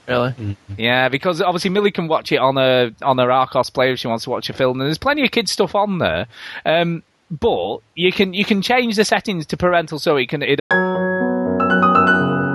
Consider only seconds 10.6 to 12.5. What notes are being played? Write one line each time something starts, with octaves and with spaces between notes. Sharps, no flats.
F#3 G#6
F#3
B3
F#2
E6
F#3 F#6
D#6
F#2 E6
F#6
C#3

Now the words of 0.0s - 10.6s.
Really? Yeah, because obviously Millie can watch it on her on her Archos player if she wants to watch a film, and there's plenty of kids stuff on there. Um, but you can you can change the settings to parental so it can it